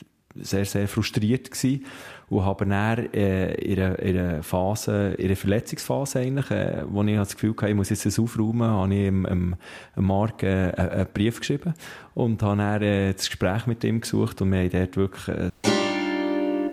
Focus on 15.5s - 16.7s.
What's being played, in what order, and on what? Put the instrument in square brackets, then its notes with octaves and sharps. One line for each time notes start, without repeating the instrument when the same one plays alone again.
[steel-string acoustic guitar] G3 D4 D#4 F4 G4